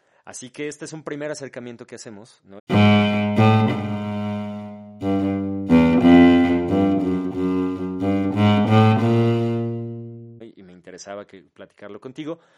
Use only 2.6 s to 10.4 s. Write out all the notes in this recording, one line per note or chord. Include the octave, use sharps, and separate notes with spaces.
G#2
A2
G#2
G2
E2
F2
G2
F#2
F#2
G2
G#2
A2
A#2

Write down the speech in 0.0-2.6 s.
Así que este es un primer acercamiento que hacemos, ¿no?